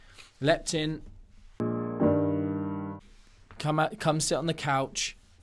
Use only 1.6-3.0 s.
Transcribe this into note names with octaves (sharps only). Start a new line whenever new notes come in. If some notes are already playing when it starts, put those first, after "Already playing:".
Already playing: A#1 A#2 G#3
G2 D#3 G3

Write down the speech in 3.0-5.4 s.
come out, come sit on the couch.